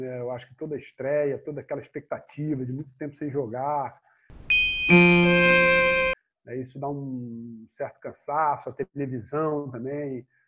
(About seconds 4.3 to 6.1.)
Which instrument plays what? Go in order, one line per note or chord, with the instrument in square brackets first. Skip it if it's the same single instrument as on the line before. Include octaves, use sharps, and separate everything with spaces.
[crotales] D#7 G7
[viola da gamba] F3 [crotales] D7
[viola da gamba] C5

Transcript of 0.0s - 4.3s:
Né? Eu acho que toda a estreia, toda aquela expectativa de muito tempo sem jogar,